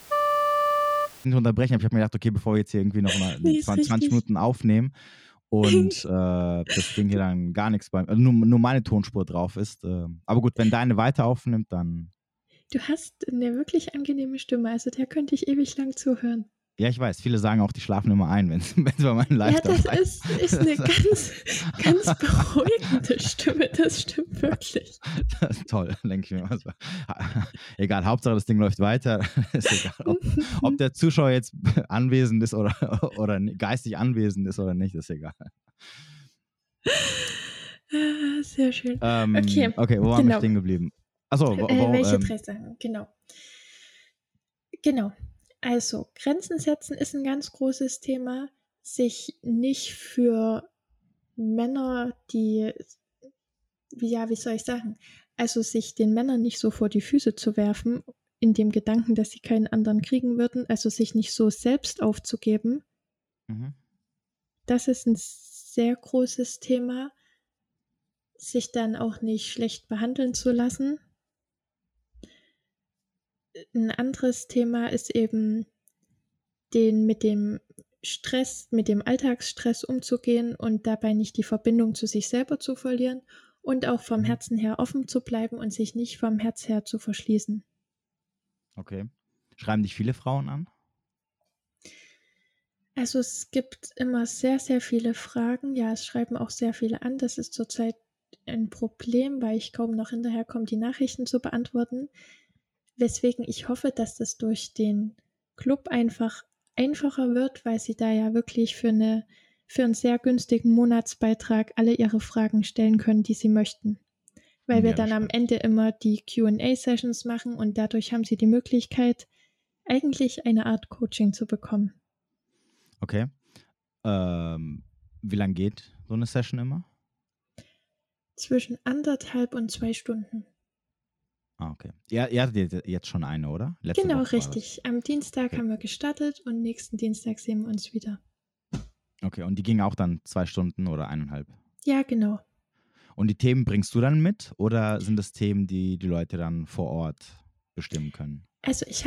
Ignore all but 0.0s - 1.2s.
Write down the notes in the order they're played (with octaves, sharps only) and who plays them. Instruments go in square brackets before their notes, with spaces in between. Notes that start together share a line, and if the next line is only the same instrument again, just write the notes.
[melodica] D5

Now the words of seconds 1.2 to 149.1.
nicht unterbrechen, aber ich habe mir gedacht, okay, bevor wir jetzt hier irgendwie noch mal nee, 20, 20 Minuten aufnehmen und äh, das Ding hier dann gar nichts beim, also nur, nur meine Tonspur drauf ist. Äh, aber gut, wenn deine weiter aufnimmt, dann. Du hast eine wirklich angenehme Stimme, also der könnte ich ewig lang zuhören. Ja, ich weiß. Viele sagen auch, die schlafen immer ein, wenn sie bei meinen live Ja, das ist, ist eine ganz, ganz beruhigende Stimme. Das stimmt wirklich. Das toll, denke ich mir mal so. Egal, Hauptsache das Ding läuft weiter. ist egal, ob, ob, der Zuschauer jetzt anwesend ist oder, oder geistig anwesend ist oder nicht, ist egal. Ah, sehr schön. Ähm, okay. okay, wo waren genau. wir stehen geblieben? Achso, wo, äh, welche ähm, Sachen? Genau. Genau. Also, Grenzen setzen ist ein ganz großes Thema. Sich nicht für Männer, die, ja, wie soll ich sagen, also sich den Männern nicht so vor die Füße zu werfen, in dem Gedanken, dass sie keinen anderen kriegen würden, also sich nicht so selbst aufzugeben. Mhm. Das ist ein sehr großes Thema. Sich dann auch nicht schlecht behandeln zu lassen ein anderes Thema ist eben, den mit dem Stress, mit dem Alltagsstress umzugehen und dabei nicht die Verbindung zu sich selber zu verlieren und auch vom mhm. Herzen her offen zu bleiben und sich nicht vom Herz her zu verschließen. Okay. Schreiben dich viele Frauen an? Also es gibt immer sehr, sehr viele Fragen. Ja, es schreiben auch sehr viele an. Das ist zurzeit ein Problem, weil ich kaum noch hinterherkomme, die Nachrichten zu beantworten weswegen ich hoffe, dass das durch den Club einfach einfacher wird, weil sie da ja wirklich für eine für einen sehr günstigen Monatsbeitrag alle ihre Fragen stellen können, die sie möchten. Weil ja, wir dann am Ende immer die QA-Sessions machen und dadurch haben sie die Möglichkeit, eigentlich eine Art Coaching zu bekommen. Okay. Ähm, wie lange geht so eine Session immer? Zwischen anderthalb und zwei Stunden. Ah, okay. Ihr, ihr hattet jetzt schon eine, oder? Letzte genau, richtig. Am Dienstag okay. haben wir gestartet und nächsten Dienstag sehen wir uns wieder. Okay, und die ging auch dann zwei Stunden oder eineinhalb? Ja, genau. Und die Themen bringst du dann mit oder sind das Themen, die die Leute dann vor Ort bestimmen können? Also ich